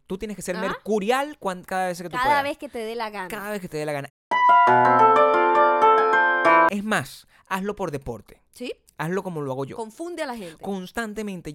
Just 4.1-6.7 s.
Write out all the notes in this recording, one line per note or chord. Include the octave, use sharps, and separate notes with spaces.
B5
F5
B2
C4
A4
D5
F4
D5
A4
G#5
C5
E3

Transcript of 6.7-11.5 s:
Es más, hazlo por deporte. ¿Sí? Hazlo como lo hago yo. Confunde a la gente. Constantemente.